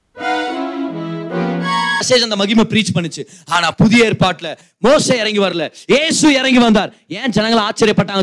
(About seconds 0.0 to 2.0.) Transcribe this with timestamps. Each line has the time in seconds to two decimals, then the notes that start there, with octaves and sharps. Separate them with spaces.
0.20 D#4 B4 F5 F#5
0.52 C#4 E4 F4
0.93 E3 G#3 E4
1.29 F3 A#3 B3 C#4 F4 G4
1.62 A#5 B5 C#6 G#6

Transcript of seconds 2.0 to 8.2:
மெசேஜ் அந்த மகிமை ப்ரீச் பண்ணுச்சு. ஆனா புதிய ஏற்பாட்டுல மோசை இறங்கி வரல. ஏசு இறங்கி வந்தார். ஏன் ஜனங்களை ஆச்சரியப்பட்டாங்க